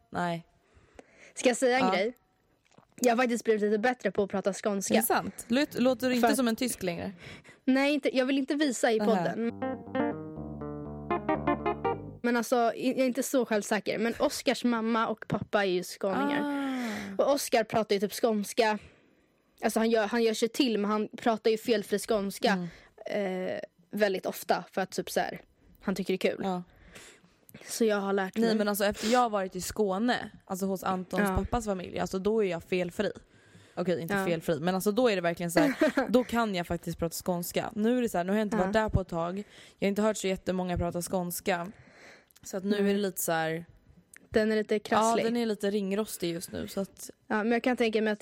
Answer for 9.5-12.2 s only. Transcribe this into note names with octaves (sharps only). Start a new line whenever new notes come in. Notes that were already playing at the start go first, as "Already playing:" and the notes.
Already playing: G2
A#3 C4
G2
C4
A#3 D4
D#3
D2
D3
D2
G#3 F4 G#4
D#4 G4
D2
D4 F4
D3
F4 G#4
G#1 G4 A#4